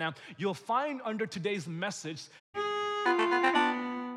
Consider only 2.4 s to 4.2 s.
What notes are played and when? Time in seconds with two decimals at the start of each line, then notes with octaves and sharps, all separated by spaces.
2.57 G#4
3.06 B3 F4
3.18 A3
3.31 B3
3.43 C4
3.55 B3 D4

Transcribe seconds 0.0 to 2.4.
now. You'll find under today's message